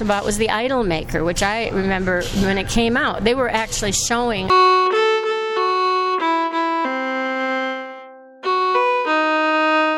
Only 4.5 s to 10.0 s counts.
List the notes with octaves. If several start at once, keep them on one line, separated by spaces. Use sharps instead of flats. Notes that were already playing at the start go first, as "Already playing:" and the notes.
Already playing: F#4
A4
A4
F#4
E4
E4
C4
F#4
B4
D#4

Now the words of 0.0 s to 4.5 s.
about was The Idolmaker, which I remember when it came out. They were actually showing